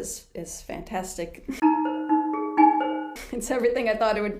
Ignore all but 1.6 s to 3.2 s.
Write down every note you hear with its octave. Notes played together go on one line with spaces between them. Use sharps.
D#4 A#5
C5
D#4
G#4
D#4 G#5
C5